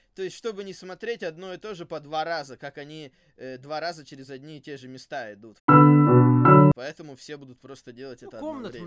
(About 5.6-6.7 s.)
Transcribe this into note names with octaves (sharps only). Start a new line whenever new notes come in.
D3 B3 D4 B5 E6
B2 B3 D4
D3 F#3 D4 B5 E6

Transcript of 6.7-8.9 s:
Поэтому все будут просто делать Ну, это комнат одновременно.